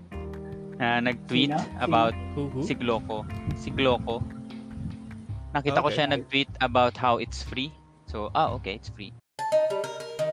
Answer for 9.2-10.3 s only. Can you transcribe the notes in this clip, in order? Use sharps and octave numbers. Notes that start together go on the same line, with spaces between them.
A5
D#4
G3
A#4
A#4
D#3